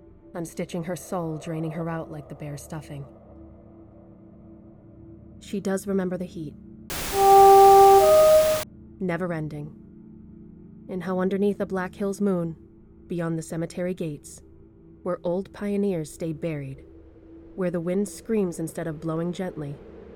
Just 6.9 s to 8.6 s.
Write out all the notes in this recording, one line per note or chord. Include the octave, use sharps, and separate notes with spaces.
G4
D#5